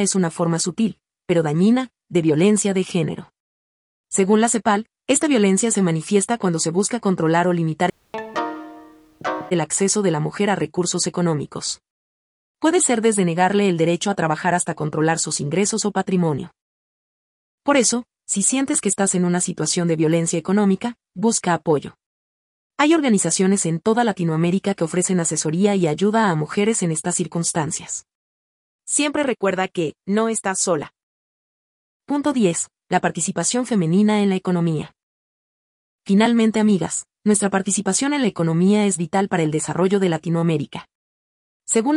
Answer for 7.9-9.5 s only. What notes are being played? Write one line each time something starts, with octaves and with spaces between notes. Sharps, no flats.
A3 A5
D#4 F4 A#4 D5 D#5
D#4 F#4 C5 D5 E5 F#5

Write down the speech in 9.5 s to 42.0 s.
el acceso de la mujer a recursos económicos. Puede ser desde negarle el derecho a trabajar hasta controlar sus ingresos o patrimonio. Por eso, si sientes que estás en una situación de violencia económica, busca apoyo. Hay organizaciones en toda Latinoamérica que ofrecen asesoría y ayuda a mujeres en estas circunstancias. Siempre recuerda que, no estás sola. Punto 10. La participación femenina en la economía. Finalmente, amigas, nuestra participación en la economía es vital para el desarrollo de Latinoamérica. Según